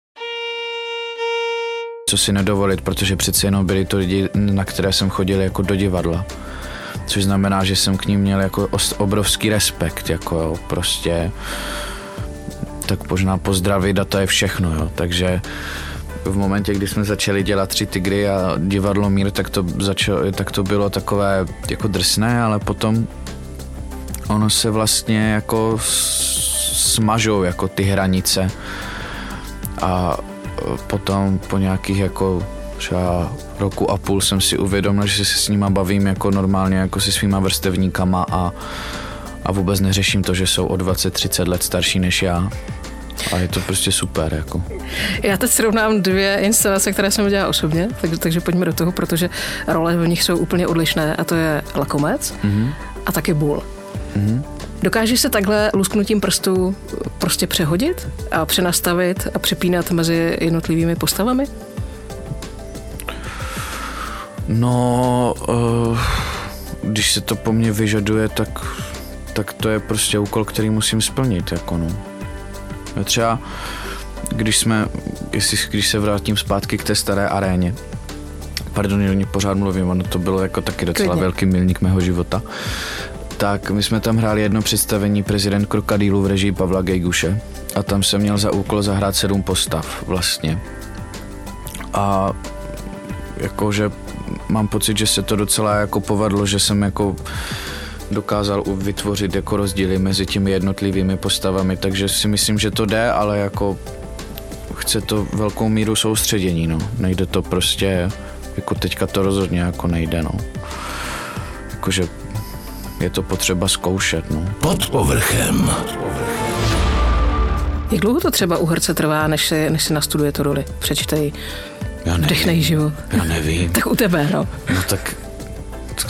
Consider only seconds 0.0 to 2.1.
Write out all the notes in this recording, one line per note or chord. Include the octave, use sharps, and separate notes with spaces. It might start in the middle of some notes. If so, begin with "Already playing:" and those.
A#4
A#4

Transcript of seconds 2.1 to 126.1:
co si nedovolit, protože přece jenom byli to lidi, na které jsem chodil jako do divadla. Což znamená, že jsem k ním měl jako obrovský respekt, jako jo, prostě tak možná pozdravit a to je všechno, jo. Takže v momentě, kdy jsme začali dělat Tři tygry a divadlo Mír, tak to, začalo, tak to bylo takové jako drsné, ale potom ono se vlastně jako smažou jako ty hranice a potom po nějakých jako třeba roku a půl jsem si uvědomil, že se s nima bavím jako normálně jako se svýma vrstevníkama a, a vůbec neřeším to, že jsou o 20-30 let starší než já. A je to prostě super, jako. Já teď srovnám dvě inscenace, které jsem udělala osobně, takže, takže pojďme do toho, protože role v nich jsou úplně odlišné a to je Lakomec mm-hmm. a taky Bull. Mm-hmm. Dokážeš se takhle lusknutím prstů prostě přehodit a přenastavit a přepínat mezi jednotlivými postavami? No, uh, když se to po mně vyžaduje, tak, tak to je prostě úkol, který musím splnit, jako no. Já třeba, když jsme, jestli, když se vrátím zpátky k té staré aréně, pardon, o ní pořád mluvím, ono to bylo jako taky docela Klidně. velký milník mého života, tak my jsme tam hráli jedno představení prezident Krokodýlu v režii Pavla Gejguše a tam jsem měl za úkol zahrát sedm postav vlastně. A jakože mám pocit, že se to docela jako povedlo, že jsem jako dokázal vytvořit jako rozdíly mezi těmi jednotlivými postavami, takže si myslím, že to jde, ale jako chce to velkou míru soustředění, no. Nejde to prostě, jako teďka to rozhodně jako nejde, no. Jakože je to potřeba zkoušet, no. Pod povrchem. Jak dlouho to třeba u herce trvá, než si, než si nastuduje tu roli? Přečtej, Já vdechnej život. Já nevím. Tak u tebe, no. No tak, tak